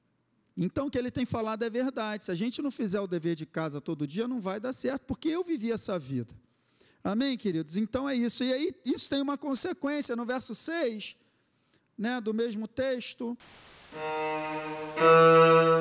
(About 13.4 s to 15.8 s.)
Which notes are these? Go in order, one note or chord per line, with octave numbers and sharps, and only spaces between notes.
D#3
E3